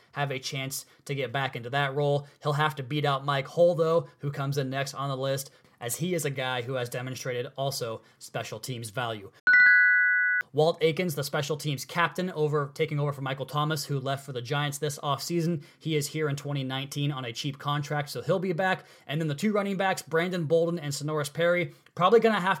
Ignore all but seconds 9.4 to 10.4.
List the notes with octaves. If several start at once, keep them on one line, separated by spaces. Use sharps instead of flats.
F#6
B6
F#6
G#6